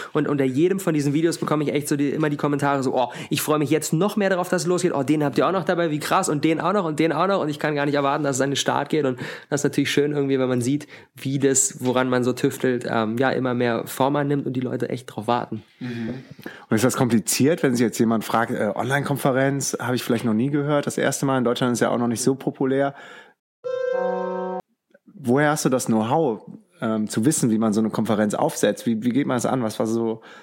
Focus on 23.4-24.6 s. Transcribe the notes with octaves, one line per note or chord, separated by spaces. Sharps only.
B4 C5
F#3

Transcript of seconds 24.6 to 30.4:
Woher hast du das Know-how? Ähm, zu wissen, wie man so eine Konferenz aufsetzt. Wie, wie geht man das an? Was war so